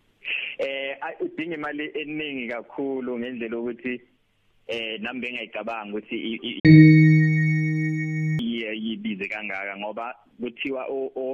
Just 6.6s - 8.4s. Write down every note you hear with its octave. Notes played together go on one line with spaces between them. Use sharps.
D#3 A#6 C#7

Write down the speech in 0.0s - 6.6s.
Eh udinga imali eningi kakhulu ngendlela ukuthi eh nami bengayicabanga ukuthi